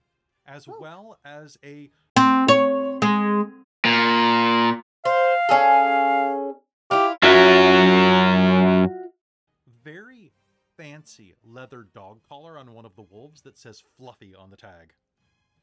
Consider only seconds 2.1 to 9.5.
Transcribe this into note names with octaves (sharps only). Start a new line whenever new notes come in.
C4
C#5
G#3
A#2
C5 F5
C#4 G#4 A4
E4 F4 G4
F#2 F#3 F4 F#4 E5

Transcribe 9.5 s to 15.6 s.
very fancy leather dog collar on one of the wolves that says Fluffy on the tag.